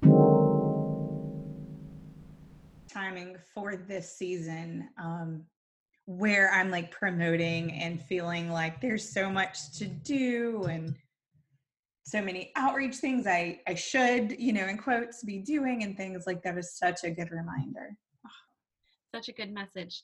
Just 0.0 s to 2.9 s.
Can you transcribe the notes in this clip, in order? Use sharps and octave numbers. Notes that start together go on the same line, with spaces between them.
D3 D#3 F#3 G#3 C4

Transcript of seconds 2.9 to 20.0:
timing for this season. Um, where I'm like promoting and feeling like there's so much to do and so many outreach things I, I should, you know, in quotes, be doing and things like that is such a good reminder. Such a good message